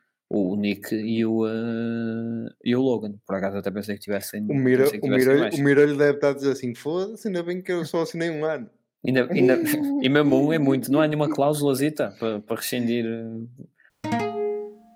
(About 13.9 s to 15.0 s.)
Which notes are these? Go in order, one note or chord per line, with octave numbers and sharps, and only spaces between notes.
D#4
A#3
G#4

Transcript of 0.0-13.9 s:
O Nick e o, uh, e o Logan. Por acaso até pensei que tivessem. O Miralho o Miralho deve estar a dizer assim: foda-se, ainda bem que eu só assinei um ano. Ainda, ainda, e mesmo um é muito, não há nenhuma cláusulazita para, para rescindir eh,